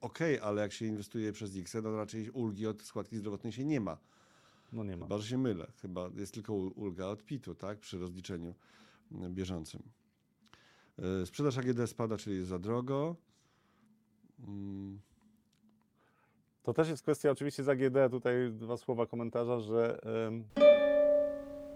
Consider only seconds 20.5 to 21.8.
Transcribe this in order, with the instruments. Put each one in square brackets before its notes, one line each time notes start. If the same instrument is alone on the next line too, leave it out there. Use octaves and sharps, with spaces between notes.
[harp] C#4 D5